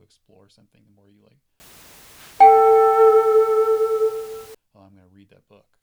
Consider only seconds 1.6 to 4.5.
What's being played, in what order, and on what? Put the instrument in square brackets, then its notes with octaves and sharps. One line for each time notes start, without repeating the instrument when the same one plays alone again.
[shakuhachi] A4 [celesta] G5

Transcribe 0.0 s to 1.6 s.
explore something the more you like